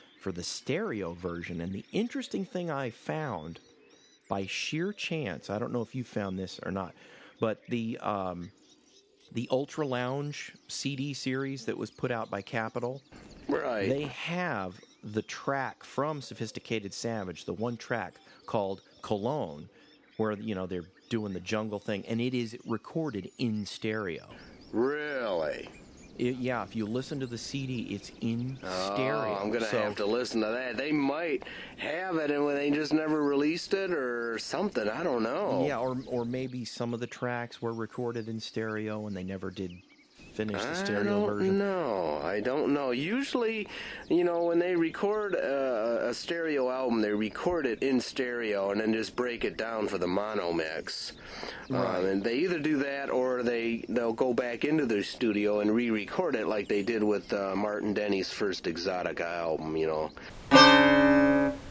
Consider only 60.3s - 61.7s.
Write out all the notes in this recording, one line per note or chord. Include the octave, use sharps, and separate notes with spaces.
C#3 D4 C5